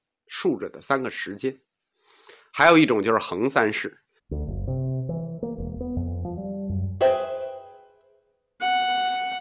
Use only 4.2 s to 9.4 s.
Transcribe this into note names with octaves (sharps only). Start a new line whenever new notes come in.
D2
F#1
C3
E3
A#3
E1
B3
F2
F3
G3
F#2
G#4 B4 C5 E5 G5
F#5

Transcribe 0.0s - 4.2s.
竖着的三个时间。还有一种就是横三世，